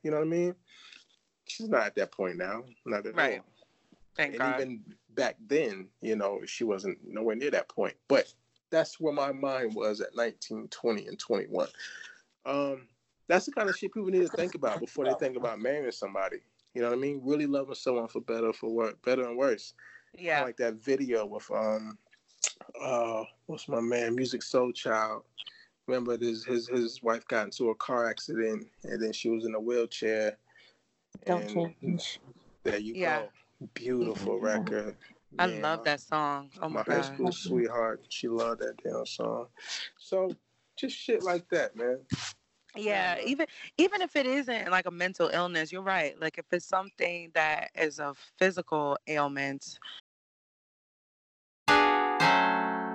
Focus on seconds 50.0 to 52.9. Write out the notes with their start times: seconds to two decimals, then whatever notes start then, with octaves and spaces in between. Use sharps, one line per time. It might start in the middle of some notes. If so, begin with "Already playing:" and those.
51.68 B3 D4 F#4 G#4 F5
52.20 F#3 A3 C#4 C5